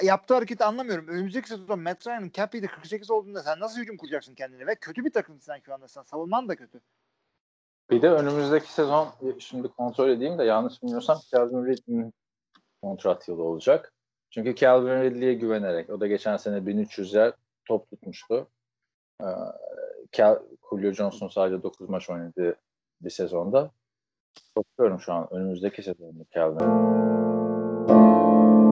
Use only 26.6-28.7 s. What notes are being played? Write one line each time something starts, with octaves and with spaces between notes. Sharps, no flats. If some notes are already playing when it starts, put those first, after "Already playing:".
Already playing: A#2 F3 A3
A2 F3 A3 D4